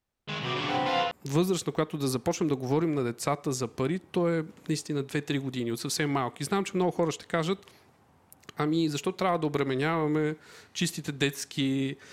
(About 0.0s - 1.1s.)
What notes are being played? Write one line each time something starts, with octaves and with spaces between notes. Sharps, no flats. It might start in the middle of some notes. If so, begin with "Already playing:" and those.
D#3 G#3
C3 B3 F#4 G4
G2 C#3 C#6
C4 B4 F#5
F4 A4 F5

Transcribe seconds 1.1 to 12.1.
възраст, на която да започнем да говорим на децата за пари, то е наистина 2-3 години, от съвсем малки. Знам, че много хора ще кажат, ами защо трябва да обременяваме чистите детски